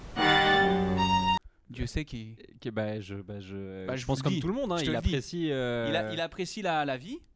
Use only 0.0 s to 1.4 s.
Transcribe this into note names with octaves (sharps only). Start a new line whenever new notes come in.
D#3 G3 G4 F#5 A6
F#2
A#5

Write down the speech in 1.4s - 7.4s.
Dieu sait qu'il. Que, bah, je, bah, je, Bah, je je pense comme dis. tout le monde, hein, il le apprécie. euh, Il, a- il apprécie la, la vie.